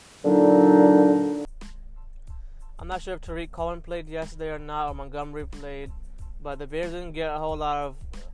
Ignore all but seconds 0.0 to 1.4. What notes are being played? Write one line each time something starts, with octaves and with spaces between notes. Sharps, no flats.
A#2 D3 F#3 D4 D#4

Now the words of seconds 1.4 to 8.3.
I'm not sure if Tarik Cohen played yesterday or not, or Montgomery played, but the Bears didn't get a whole lot of